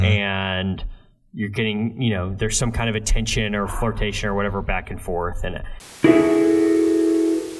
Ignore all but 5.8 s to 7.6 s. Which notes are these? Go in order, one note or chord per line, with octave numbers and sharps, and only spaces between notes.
E4 F#4 G#4 A4 B4 E5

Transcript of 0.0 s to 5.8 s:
and you're getting you know there's some kind of attention or flirtation or whatever back and forth, and I